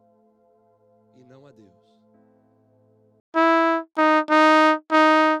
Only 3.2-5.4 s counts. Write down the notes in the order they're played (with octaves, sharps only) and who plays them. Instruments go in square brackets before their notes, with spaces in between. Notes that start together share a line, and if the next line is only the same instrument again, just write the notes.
[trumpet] E4
D#4
D#4
D#4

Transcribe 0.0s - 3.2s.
e não a Deus.